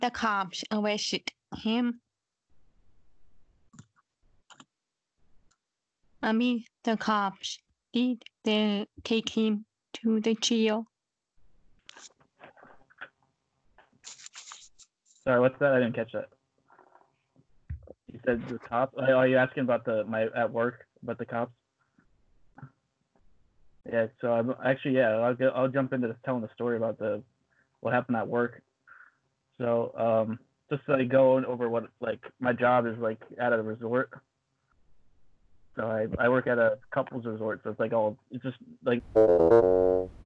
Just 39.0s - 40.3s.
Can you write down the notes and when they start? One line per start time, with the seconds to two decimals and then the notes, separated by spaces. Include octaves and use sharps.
39.16 A2
39.27 F2
39.39 E2
39.50 A#2
39.62 F#2